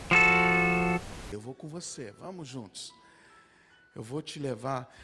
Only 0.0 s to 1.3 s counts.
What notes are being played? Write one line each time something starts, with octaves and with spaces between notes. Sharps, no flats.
F3 F#4 A4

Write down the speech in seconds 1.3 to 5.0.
Eu vou com você, vamos juntos. Eu vou te levar.